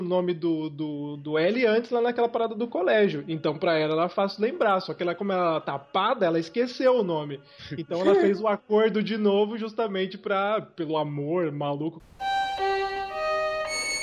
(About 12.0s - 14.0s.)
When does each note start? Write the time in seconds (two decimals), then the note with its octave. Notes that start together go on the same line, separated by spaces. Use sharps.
12.21 G5
12.60 G4
13.13 D#5
13.67 C#7